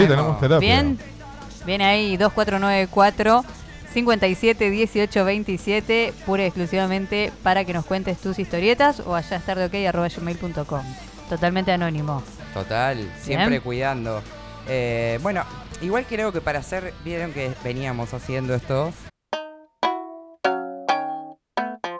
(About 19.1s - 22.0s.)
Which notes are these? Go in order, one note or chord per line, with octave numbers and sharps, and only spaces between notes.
D#4
E4 F#4
F#3 C#4 F5
D#3 C#4 G5
A3 B3
F3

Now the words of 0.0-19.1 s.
sí, tenemos terapia. Bien. Viene ahí 2494 57 18 27, pura y exclusivamente para que nos cuentes tus historietas o allá gmail.com. Totalmente anónimo. Total, siempre Bien. cuidando. Eh, bueno, Igual creo que para hacer, vieron que veníamos haciendo esto